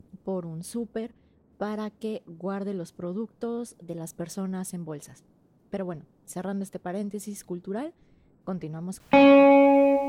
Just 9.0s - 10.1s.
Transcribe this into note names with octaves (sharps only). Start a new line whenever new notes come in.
C#4